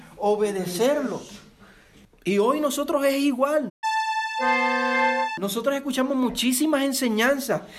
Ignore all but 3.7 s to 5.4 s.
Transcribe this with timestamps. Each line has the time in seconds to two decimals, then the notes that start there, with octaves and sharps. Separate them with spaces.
3.83 A5
4.41 B3 C5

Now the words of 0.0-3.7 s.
obedecerlo. Y hoy nosotros es igual.